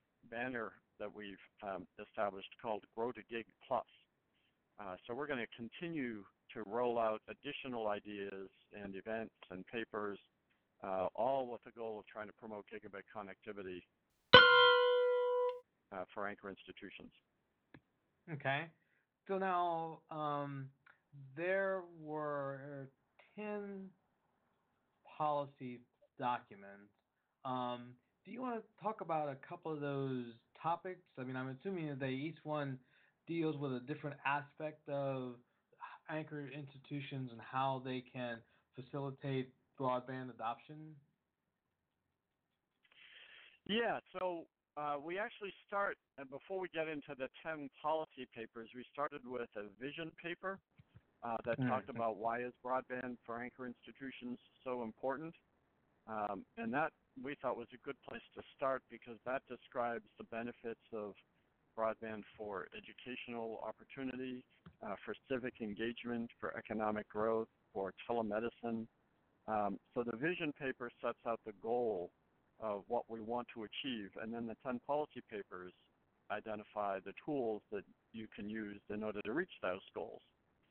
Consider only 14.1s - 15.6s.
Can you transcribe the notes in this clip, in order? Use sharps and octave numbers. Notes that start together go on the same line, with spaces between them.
B4 C6 F6